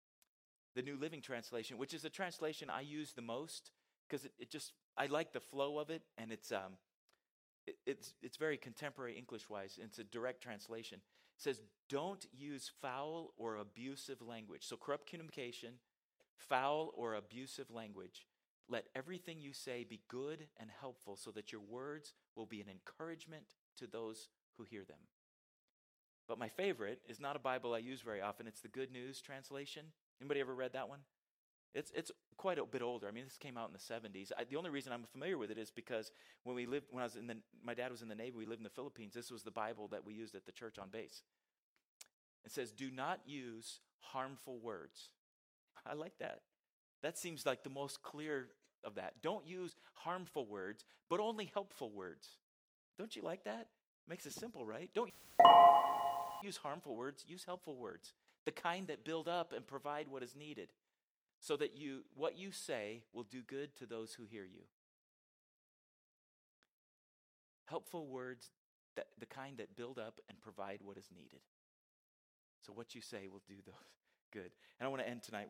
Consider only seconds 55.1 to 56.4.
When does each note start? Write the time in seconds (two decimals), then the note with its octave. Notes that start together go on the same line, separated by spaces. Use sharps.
55.40 F5
55.45 C6
55.50 G#5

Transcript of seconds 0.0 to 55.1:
The New Living Translation, which is a translation I use the most because it, it, just, I like the flow of it and it's, um, it, it's, it's very contemporary English wise. It's a direct translation says, don't use foul or abusive language. So, corrupt communication, foul or abusive language. Let everything you say be good and helpful so that your words will be an encouragement to those who hear them. But my favorite is not a Bible I use very often. It's the Good News translation. Anybody ever read that one? It's, it's quite a bit older. I mean, this came out in the 70s. I, the only reason I'm familiar with it is because when we lived, when I was in the, my dad was in the Navy, we lived in the Philippines. This was the Bible that we used at the church on base. It says, do not use harmful words. I like that. That seems like the most clear of that. Don't use harmful words, but only helpful words. Don't you like that? Makes it simple, right? Don't